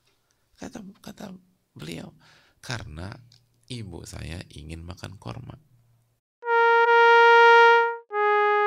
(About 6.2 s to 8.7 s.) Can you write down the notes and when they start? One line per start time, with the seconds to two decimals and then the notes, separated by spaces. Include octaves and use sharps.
6.45 A#4
6.87 A#4
8.13 G#4